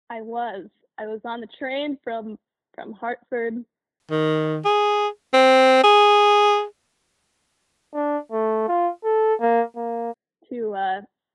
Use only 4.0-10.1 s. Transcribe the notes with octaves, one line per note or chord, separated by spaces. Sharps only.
D#3
G#4
C4
G#4
D4
A3
F4
A4
A#3
A#3